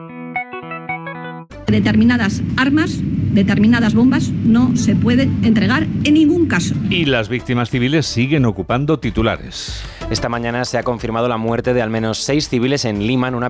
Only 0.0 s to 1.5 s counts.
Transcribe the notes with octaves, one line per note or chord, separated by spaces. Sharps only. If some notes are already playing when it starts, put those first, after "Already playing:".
Already playing: E3
B3
B3 F#5
F#4
E3
E5
E3 F#5
C#5
B3
B4